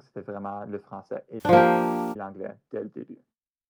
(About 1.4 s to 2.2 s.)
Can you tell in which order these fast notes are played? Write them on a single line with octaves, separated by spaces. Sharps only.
D4 F3 A#3 G4